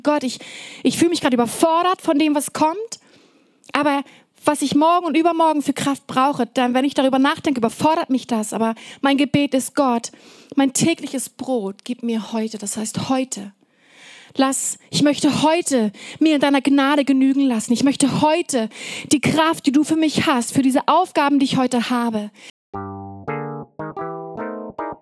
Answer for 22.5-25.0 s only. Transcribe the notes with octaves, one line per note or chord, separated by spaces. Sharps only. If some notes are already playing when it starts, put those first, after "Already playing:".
G2 G4
D3 A#3 G#4 A4
D#3 G#3 D#4
E3 E4 G4
A3 B3 D#4 A#4 C5
D#4 E4 G#4 A#4 D5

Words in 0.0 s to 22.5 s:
Gott, ich, ich fühle mich gerade überfordert von dem, was kommt. Aber was ich morgen und übermorgen für Kraft brauche, dann, wenn ich darüber nachdenke, überfordert mich das. Aber mein Gebet ist Gott, mein tägliches Brot gib mir heute. Das heißt heute. Lass, ich möchte heute mir in deiner Gnade genügen lassen. Ich möchte heute die Kraft, die du für mich hast, für diese Aufgaben, die ich heute habe,